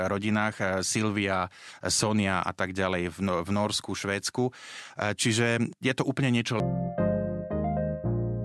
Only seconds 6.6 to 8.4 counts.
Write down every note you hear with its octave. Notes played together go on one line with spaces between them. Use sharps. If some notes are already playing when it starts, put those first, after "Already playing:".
Already playing: C2 C3 F3 D5 F5
G1 G2 F3 G#3 C5 D#5
D#2 D#3 G#3 D#5
F5
C5 D#5
A#1 A#2 G#3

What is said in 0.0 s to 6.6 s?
rodinách, eh, Silvia, Sonia a tak ďalej v, Norsku, Švédsku. Eh, čiže je to úplne niečo